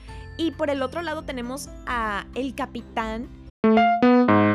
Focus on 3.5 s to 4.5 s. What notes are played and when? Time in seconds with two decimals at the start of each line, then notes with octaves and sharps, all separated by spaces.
3.64 A3
3.77 F5
4.02 B3
4.28 G#2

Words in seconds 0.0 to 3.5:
Y por el otro lado tenemos a el capitán,